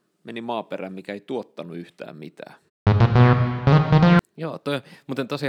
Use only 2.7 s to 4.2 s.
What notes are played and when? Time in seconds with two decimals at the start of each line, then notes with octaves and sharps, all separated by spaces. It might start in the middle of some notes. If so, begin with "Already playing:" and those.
2.87 G#2
3.00 A#2
3.15 B2
3.67 C#3
3.72 D#3
3.92 D#3
4.03 F3